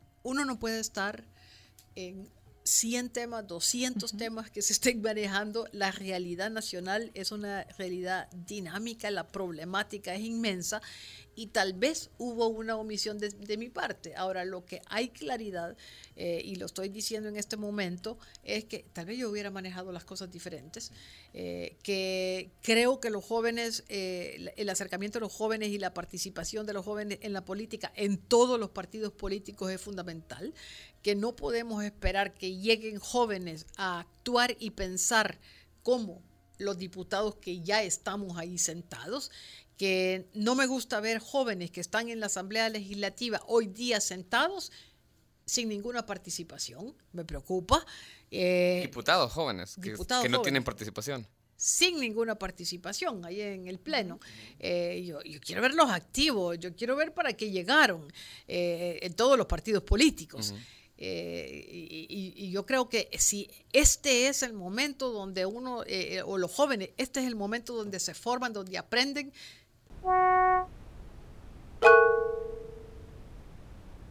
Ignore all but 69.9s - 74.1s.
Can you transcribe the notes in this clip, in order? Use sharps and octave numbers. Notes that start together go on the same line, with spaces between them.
F#4
A4 A#4 E5 G#5 C#6 F#6